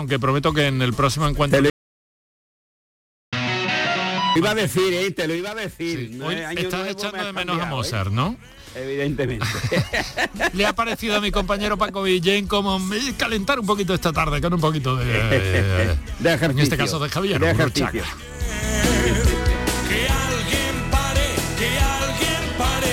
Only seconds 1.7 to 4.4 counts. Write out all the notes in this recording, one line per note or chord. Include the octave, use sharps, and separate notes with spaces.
B2
F#3
B3 D#4
C#2 F5
F#3
B5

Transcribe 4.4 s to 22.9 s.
iba a decir, ¿eh? te lo iba a decir. Hoy estás me echando de menos a cambiado. Mozart, ¿no? Evidentemente. Le ha parecido a mi compañero Paco Villén como calentar un poquito esta tarde con un poquito de... De en ejercicio. este caso de Javier. De ejercicio.